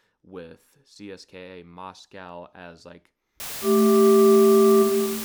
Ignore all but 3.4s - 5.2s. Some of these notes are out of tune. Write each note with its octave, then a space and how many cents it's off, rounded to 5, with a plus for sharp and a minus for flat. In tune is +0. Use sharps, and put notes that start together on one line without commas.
A3 -5 G4 +0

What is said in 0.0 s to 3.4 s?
with CSKA Moscow as like